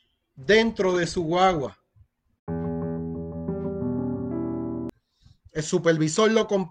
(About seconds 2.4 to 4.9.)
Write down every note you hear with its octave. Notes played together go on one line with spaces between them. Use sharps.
E2
E2
E2
E2
E2
E2
G3
G3
B2
C#4
B2
E4